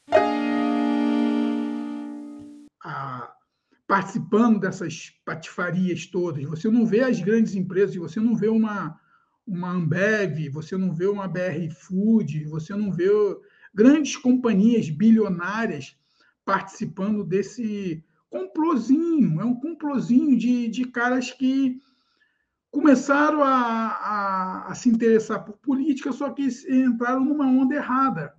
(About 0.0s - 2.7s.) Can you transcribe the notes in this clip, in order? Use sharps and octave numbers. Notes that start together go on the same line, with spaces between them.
A#3 D4 G#4 D#5 F5